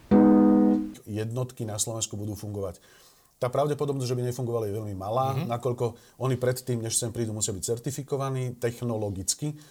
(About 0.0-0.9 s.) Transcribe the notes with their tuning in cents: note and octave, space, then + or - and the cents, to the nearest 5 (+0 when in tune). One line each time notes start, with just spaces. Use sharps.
G#3 -20 B3 +0 D#4 +0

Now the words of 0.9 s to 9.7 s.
ich jednotky na Slovensku budú fungovať. Tá pravdepodobnosť, že by nefungovali, je veľmi malá, mm-hmm. nakoľko oni predtým, než sem prídu, musia byť certifikovaní technologicky